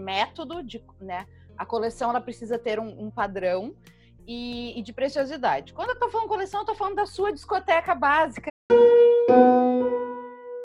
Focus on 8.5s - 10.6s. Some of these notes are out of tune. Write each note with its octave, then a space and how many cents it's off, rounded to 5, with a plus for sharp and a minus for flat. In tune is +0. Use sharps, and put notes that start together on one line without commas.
A#4 +35
B3 +20
B4 -20